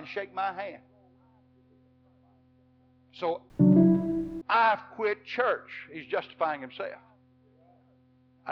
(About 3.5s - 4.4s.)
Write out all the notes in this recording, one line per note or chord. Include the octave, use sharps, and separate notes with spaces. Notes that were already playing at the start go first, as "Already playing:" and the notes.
C#3 F#3 D4
E4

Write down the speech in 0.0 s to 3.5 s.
and shake my hand. So